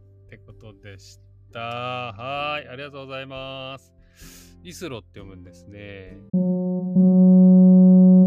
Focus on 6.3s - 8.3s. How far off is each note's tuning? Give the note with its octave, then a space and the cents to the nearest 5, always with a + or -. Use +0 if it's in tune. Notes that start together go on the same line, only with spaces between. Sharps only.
F#3 -30
F#3 -5